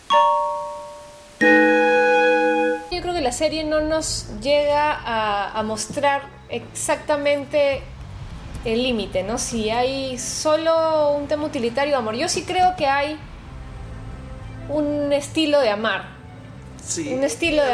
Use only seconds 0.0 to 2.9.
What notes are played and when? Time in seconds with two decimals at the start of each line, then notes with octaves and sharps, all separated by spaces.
0.10 D5 A#5 C#6
1.41 A3 D#4 B4 G#5 A#6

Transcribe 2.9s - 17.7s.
yo creo que la serie no nos llega a, a mostrar exactamente el límite, ¿no? Si hay solo un tema utilitario de amor. Yo sí creo que hay un estilo de amar. Sí, Un estilo de a